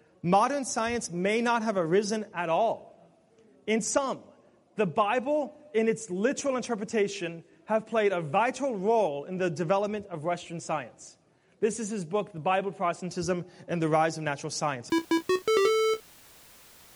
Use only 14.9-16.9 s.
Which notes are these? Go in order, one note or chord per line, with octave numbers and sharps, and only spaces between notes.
E4
E4
F#4
A4
G4
A4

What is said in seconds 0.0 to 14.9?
modern science may not have arisen at all. In sum, the Bible, in its literal interpretation, have played a vital role in the development of Western science. This is his book, The Bible, Protestantism, and the Rise of Natural Science.